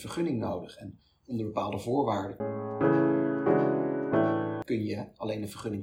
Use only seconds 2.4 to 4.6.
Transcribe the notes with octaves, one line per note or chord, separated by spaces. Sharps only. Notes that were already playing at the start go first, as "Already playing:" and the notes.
Already playing: A2 G#3 C#4 G#4
C#3 E3 A3 E4 G#4
C#3 E3 G#3 D4 F#4
A2 E3 A3 D4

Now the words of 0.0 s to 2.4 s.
vergunning nodig. En onder bepaalde voorwaarden